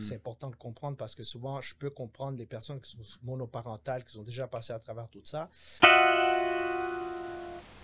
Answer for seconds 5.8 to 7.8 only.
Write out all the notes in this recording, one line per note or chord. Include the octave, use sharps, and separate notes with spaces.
F4 F#4 D#5 E5 F#5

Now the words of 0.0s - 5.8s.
C'est important de comprendre parce que souvent, je peux comprendre les personnes qui sont monoparentales, qui ont déjà passé à travers tout ça.